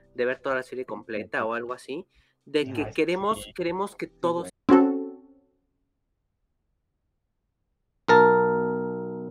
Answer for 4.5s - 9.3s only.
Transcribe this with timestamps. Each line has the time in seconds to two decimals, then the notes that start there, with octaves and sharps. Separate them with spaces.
4.69 C4 C#4 F#4 A4
8.08 B1 A#4 A5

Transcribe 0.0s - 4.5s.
de ver toda la serie completa o algo así. de que es que queremos, queremos que todo güey.